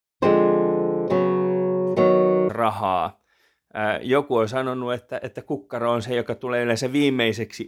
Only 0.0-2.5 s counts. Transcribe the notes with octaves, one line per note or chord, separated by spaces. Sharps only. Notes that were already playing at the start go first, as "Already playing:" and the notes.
D3 F3 G#3 C4 C5
C#3 F#3 B3
D#3 F#3 B3